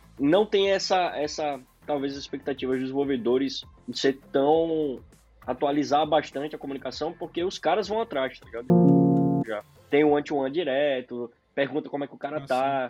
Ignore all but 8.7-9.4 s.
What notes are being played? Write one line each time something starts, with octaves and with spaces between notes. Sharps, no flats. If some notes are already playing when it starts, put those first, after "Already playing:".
Already playing: F3 A#3
C#3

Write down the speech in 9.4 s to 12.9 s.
Já. Tem o one-to-one direto, pergunta como é que o cara ah, tá.